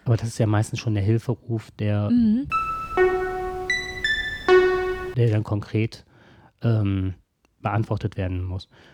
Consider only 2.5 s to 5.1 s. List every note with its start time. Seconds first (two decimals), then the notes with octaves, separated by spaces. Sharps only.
2.52 E6
2.97 F#4
3.70 B6
4.04 A6
4.48 F#4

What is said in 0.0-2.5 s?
Aber das ist ja meistens schon der Hilferuf, der, mhm.